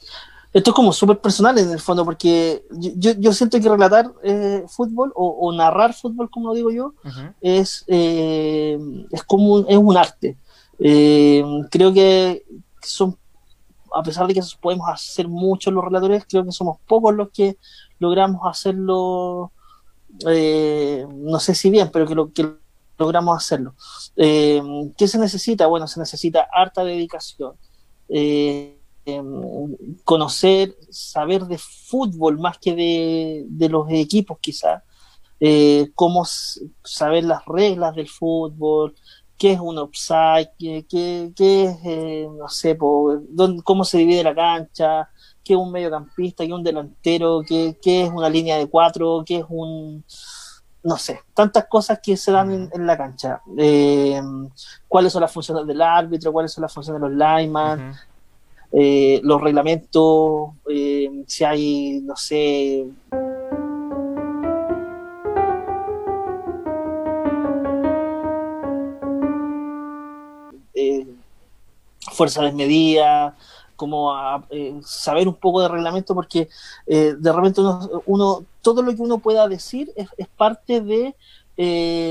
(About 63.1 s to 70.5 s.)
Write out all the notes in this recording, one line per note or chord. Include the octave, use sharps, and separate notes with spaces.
C4
D4
C#4
D4
E4
F4
G#4
G4
F#4
G4
G#4
G4
F#4
F4
D#4
D#4
D#4
D4
C#4
C#4
D#4
D#4
C#4
C#4
D4